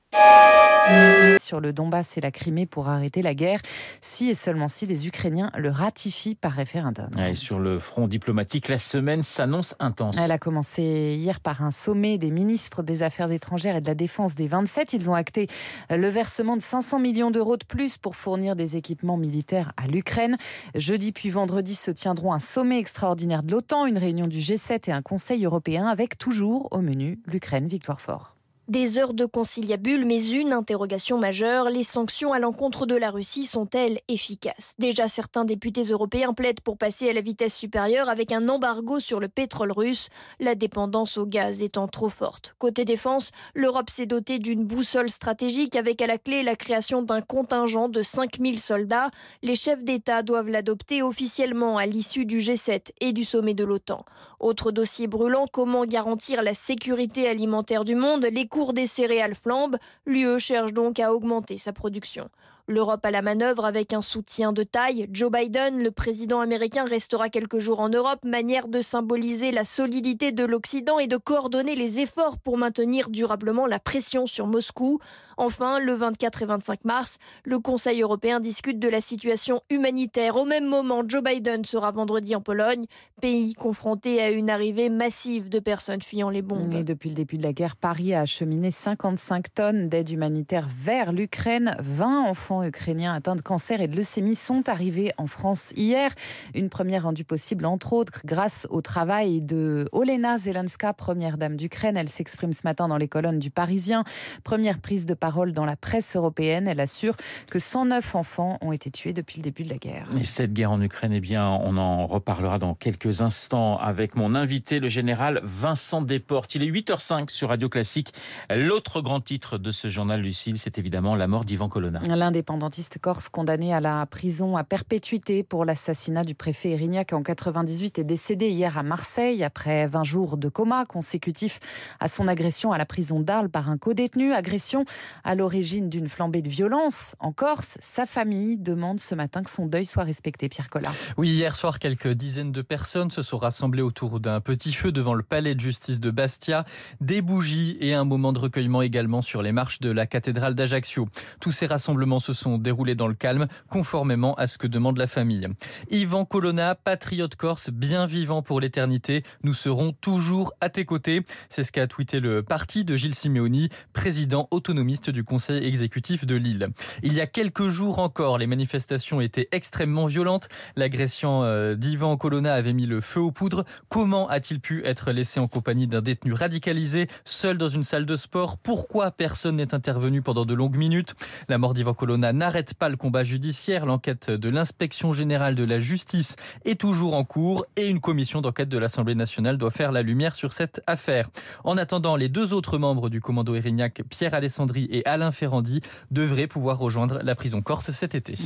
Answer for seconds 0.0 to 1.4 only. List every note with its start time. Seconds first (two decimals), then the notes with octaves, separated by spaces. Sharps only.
0.14 D5 D#5 G#5
0.83 F#3 G4 E5 G#6